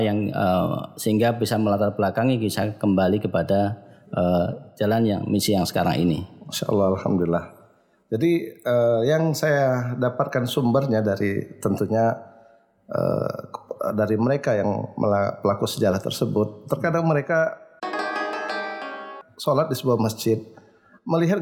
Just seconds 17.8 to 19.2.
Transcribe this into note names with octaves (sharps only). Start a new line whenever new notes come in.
D#3 F#4
G#4
G4
D#3 G#4
A4
G#3 G4
C#4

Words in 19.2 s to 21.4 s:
sholat di sebuah masjid melihat